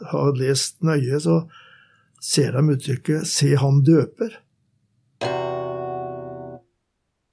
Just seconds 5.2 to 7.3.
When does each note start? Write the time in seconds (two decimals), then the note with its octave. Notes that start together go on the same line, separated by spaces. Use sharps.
5.21 E2 C3 F#4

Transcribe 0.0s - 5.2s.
har lest nøye, så ser de uttrykket 'se han døper'.